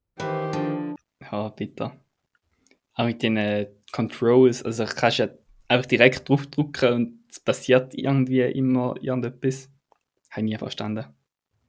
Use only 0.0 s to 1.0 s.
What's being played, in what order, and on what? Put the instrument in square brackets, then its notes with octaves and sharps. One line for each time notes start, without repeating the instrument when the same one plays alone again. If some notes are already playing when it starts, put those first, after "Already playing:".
[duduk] D#3 [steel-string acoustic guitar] E3 [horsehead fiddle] G4 C5 [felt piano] B4
[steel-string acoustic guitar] D3 [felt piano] F3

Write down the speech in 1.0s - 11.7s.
Ja, bitter. Auch mit den äh, Controls, also kannst ja einfach direkt draufdrücken und es passiert irgendwie immer irgendetwas. Habe ich nie verstanden.